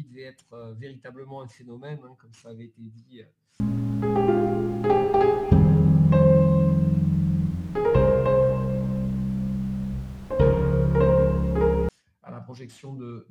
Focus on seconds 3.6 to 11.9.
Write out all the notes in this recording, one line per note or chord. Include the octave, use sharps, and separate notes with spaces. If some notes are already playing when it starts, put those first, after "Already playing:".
Already playing: A#2 G#3 C#4
G#4
G4
F4
G#4
G4
G4
G#4
F2 D#3 G3 C4
C5
G#4
A#4
C2 C3 G3 C5
C5
C5
C#2 C#3 F3 A#4
A#4
C5
G#4
A#4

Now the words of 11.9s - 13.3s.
à la projection de,